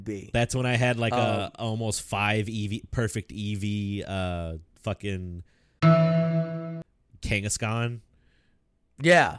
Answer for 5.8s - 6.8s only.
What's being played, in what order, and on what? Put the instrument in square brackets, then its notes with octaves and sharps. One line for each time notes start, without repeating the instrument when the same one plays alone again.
[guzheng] E3